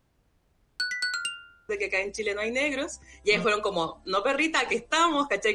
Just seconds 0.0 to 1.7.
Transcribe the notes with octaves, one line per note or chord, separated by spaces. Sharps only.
F#6
B6
F#6
F6
F7